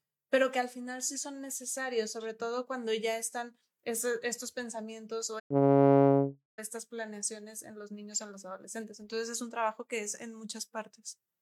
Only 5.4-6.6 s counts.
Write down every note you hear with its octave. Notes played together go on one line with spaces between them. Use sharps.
C#3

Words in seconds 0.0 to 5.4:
pero que al final sí son necesarios, sobre todo cuando ya están estos pensamientos o